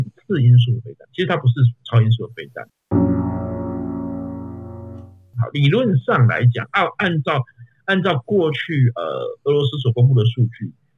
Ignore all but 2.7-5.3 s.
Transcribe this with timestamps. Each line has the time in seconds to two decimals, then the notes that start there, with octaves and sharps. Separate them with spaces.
2.91 A#1 F#2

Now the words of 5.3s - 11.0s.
好，理论上来讲，按按照按照过去呃俄罗斯所公布的数据。